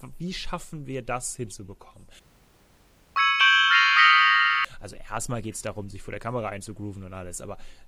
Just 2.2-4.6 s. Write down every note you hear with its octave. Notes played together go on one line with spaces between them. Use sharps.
C#6 E6 G#6 C#7 D#7
C#6 G6 D7 E7 F#7 G7
G7
F6 A6 A#6 C7 D#7 F7
D#6 E6 A#6 B6 C#7 G7
B6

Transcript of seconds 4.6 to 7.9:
Also erstmal geht es darum, sich vor der Kamera einzugrooven und alles, aber